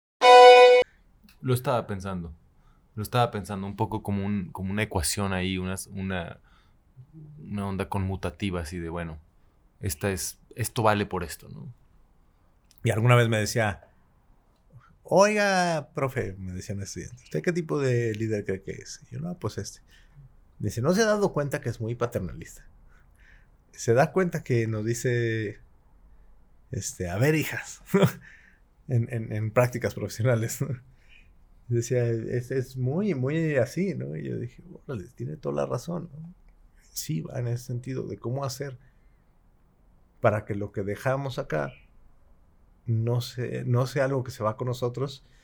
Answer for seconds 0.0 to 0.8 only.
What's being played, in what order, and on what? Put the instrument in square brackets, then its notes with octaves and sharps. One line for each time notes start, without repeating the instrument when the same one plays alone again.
[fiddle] B4 F#5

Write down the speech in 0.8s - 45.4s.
Lo estaba pensando. Lo estaba pensando un poco como, un, como una ecuación ahí, una, una, una onda conmutativa así de, bueno, esta es, esto vale por esto, ¿no? Y alguna vez me decía, oiga, profe, me decía un estudiante, ¿usted qué tipo de líder cree que es? Y yo, no, pues este. Dice, ¿no se ha dado cuenta que es muy paternalista? se da cuenta que nos dice, este, a ver, hijas, en, prácticas profesionales. Decía, es, es, muy, muy así, ¿no? Y yo dije, bueno, tiene toda la razón. Sí, va en ese sentido de cómo hacer para que lo que dejamos acá no, sea, no sea algo que se va con nosotros,